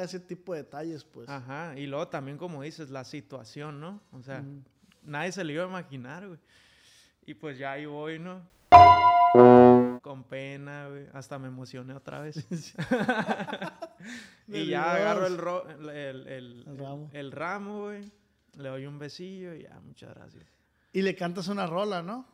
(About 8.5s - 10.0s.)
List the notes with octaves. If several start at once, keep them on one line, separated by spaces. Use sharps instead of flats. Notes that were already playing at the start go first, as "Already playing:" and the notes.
F5 B5
B2